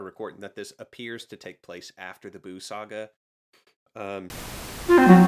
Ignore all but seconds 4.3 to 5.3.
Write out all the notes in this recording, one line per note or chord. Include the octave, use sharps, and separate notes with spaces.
F4
C4
F#3